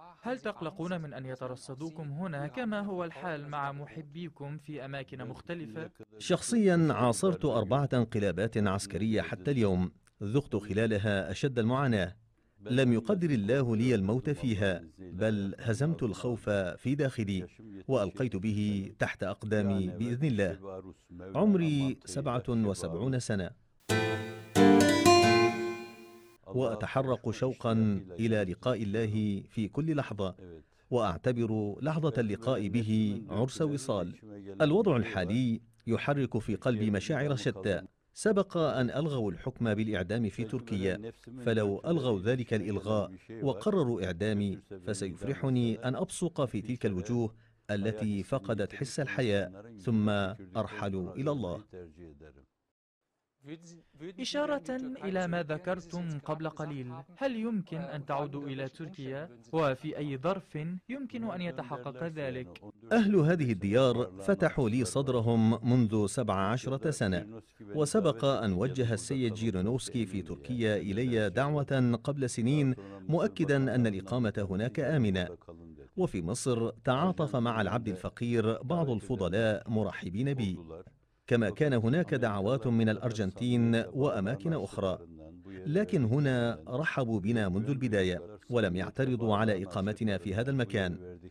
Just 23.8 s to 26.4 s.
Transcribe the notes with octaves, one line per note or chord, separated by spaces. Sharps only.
A2 F3 A3
D3 G3 A#3
D4
E4
F4
A#2 A3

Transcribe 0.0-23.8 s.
هل تقلقون من أن يترصدوكم هنا كما هو الحال مع محبيكم في أماكن مختلفة؟ شخصيا عاصرت أربعة انقلابات عسكرية حتى اليوم. ذقت خلالها أشد المعاناة. لم يقدر الله لي الموت فيها بل هزمت الخوف في داخلي وألقيت به تحت أقدامي بإذن الله. عمري سبعة وسبعون سنة.